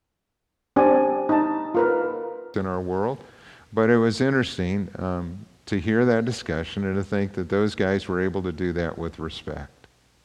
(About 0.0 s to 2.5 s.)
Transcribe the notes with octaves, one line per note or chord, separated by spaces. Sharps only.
C4 D4 G4 D5 G#5
D#4 A5
F4 A#4 B4